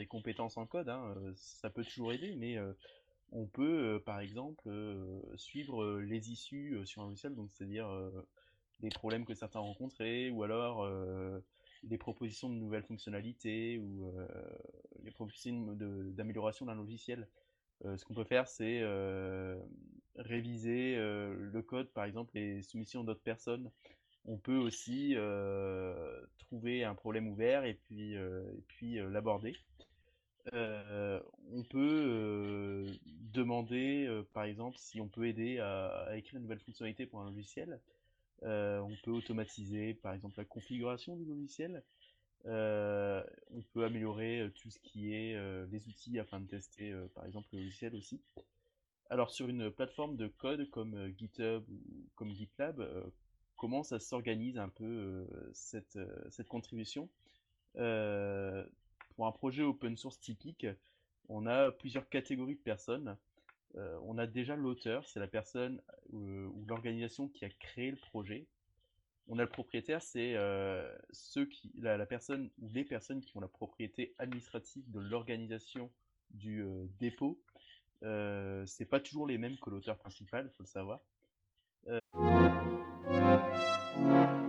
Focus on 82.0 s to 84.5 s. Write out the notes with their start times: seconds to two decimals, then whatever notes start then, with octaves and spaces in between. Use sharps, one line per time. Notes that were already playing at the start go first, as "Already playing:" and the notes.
82.15 F2 E3 A#3 F4 G#4
83.04 G2 F3 C4 F4 C#5
83.49 E5
83.93 C#3 F3 A#3 C#4 E4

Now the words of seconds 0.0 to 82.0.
des compétences en code, hein, euh, ça peut toujours aider, mais euh, on peut, par exemple, suivre les issues sur un logiciel, donc c'est-à-dire des problèmes que certains rencontraient, ou alors des propositions de nouvelles fonctionnalités, ou les propositions d'amélioration d'un logiciel. ce qu'on peut faire, c'est réviser le code, par exemple, les soumissions d'autres personnes on peut aussi trouver un problème ouvert et puis, puis l'aborder. on peut demander, par exemple, si on peut aider à, à, écrire une nouvelle fonctionnalité pour un logiciel. on peut automatiser, par exemple, la configuration du logiciel. on peut améliorer tout ce qui est les outils afin de tester, par exemple, le logiciel aussi. Alors sur une plateforme de code comme GitHub ou comme GitLab, comment ça s'organise un peu euh, cette, euh, cette contribution. Euh, pour un projet open source typique, on a plusieurs catégories de personnes. on a déjà l'auteur, c'est la personne ou l'organisation qui a créé le projet. On a le propriétaire, c'est ceux qui, la, la, personne ou les personnes qui ont la propriété administrative de l'organisation du dépôt. C'est pas toujours les mêmes que l'auteur principal, faut le savoir.